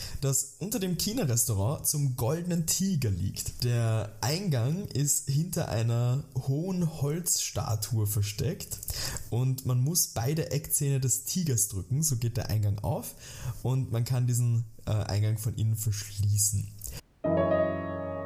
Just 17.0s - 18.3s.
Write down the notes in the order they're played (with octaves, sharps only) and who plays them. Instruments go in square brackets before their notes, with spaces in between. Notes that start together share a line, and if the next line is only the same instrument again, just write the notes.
[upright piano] F#2 E3 D#5
C#5
D#5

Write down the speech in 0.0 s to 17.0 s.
das unter dem China-Restaurant zum Goldenen Tiger liegt. Der Eingang ist hinter einer hohen Holzstatue versteckt und man muss beide Eckzähne des Tigers drücken, so geht der Eingang auf und man kann diesen äh, Eingang von innen verschließen.